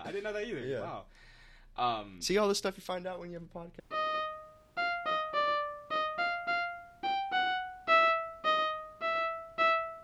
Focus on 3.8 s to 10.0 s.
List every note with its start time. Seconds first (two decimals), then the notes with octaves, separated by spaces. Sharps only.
3.92 D#5
4.77 F5
5.06 D#5
5.34 D5
5.91 D#5
6.19 F5
6.48 F5
7.03 G5
7.32 F#5
7.88 E5
8.45 D#5
9.02 E5
9.59 E5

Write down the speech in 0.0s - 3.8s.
I didn't know that either. Yeah. Wow. Um, See all the stuff you find out when you have a podcast.